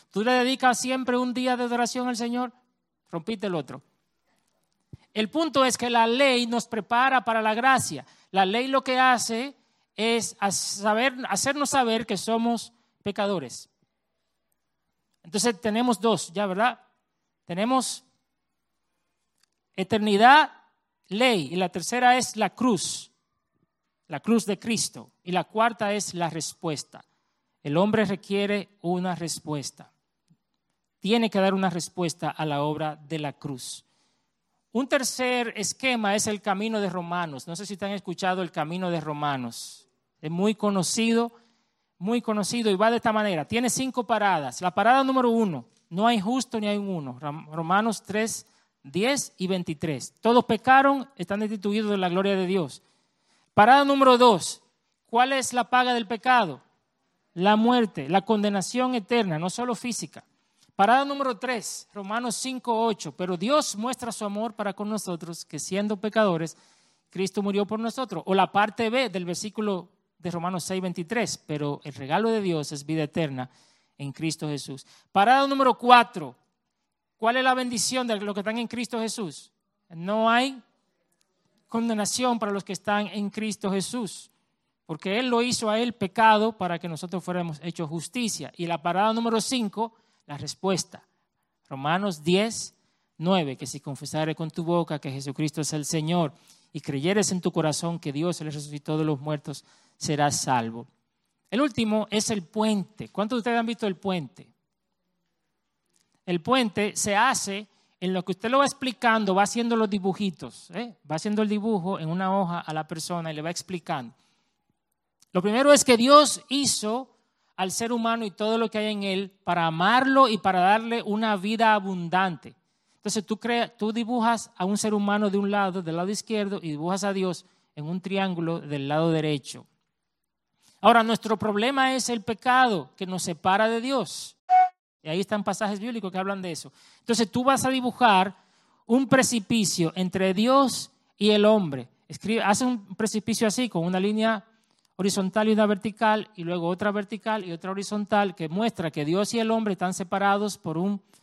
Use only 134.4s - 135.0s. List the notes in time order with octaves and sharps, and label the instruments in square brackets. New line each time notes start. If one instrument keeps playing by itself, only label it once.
[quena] F#5